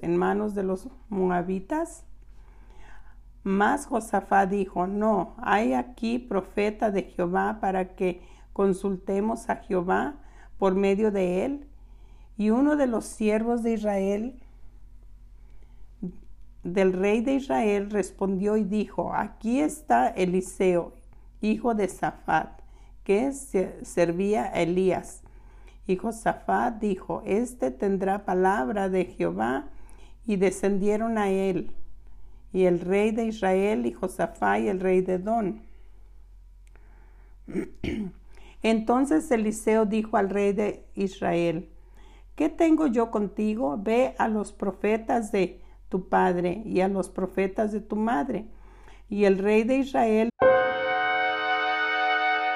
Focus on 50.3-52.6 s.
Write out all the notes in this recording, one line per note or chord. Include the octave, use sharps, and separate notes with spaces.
D#4 A4 C5 D#5 F#5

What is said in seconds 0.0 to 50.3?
en manos de los moabitas? Mas Josafá dijo, no, hay aquí profeta de Jehová para que consultemos a Jehová por medio de él. Y uno de los siervos de Israel, del rey de Israel, respondió y dijo, aquí está Eliseo, hijo de Safat, que servía a Elías. Y Josafat dijo, Este tendrá palabra de Jehová, y descendieron a él, y el rey de Israel, y Josafat, y el rey de Don. Entonces Eliseo dijo al rey de Israel, ¿qué tengo yo contigo? Ve a los profetas de tu padre y a los profetas de tu madre. Y el rey de Israel